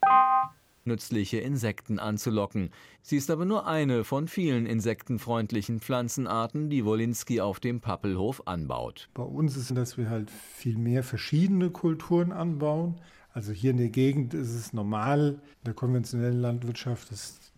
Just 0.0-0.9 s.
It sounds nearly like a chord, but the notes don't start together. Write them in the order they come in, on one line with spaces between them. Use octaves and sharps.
G5 D#6 C6